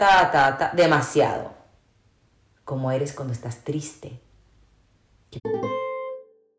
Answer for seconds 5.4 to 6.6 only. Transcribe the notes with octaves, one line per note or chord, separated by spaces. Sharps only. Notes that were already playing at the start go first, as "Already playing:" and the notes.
A4
G4
C5